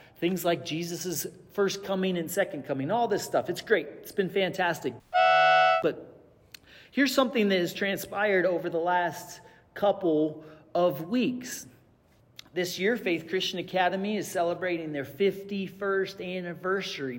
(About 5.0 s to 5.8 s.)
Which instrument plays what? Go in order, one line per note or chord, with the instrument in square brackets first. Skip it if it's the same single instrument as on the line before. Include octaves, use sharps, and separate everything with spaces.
[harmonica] E5 F#5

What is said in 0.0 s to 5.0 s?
things like Jesus' first coming and second coming, all this stuff. It's great. It's been fantastic.